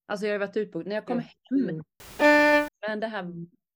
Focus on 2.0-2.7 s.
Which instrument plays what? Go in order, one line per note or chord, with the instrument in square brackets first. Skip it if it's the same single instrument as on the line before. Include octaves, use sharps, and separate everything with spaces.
[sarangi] D4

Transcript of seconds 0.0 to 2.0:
Alltså jag har varit på, när jag kom hem,